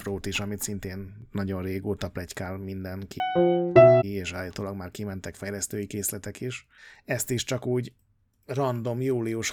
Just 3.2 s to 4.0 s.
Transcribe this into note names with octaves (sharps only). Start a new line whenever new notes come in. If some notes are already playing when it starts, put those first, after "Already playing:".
Already playing: F#5
F3
B2 E5